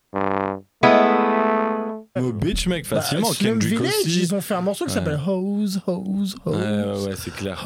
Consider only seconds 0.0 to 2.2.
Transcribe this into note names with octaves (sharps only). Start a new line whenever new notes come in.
G2
G#3 A3 B3 E4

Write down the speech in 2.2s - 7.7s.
le mot bitch, mec, bah, facilement. Slum Kendrick Village, aussi. ils ont fait un morceau qui Ouais. s'appelle Hose, Hose, Hose. Ouais, ouais, ouais, c'est clair.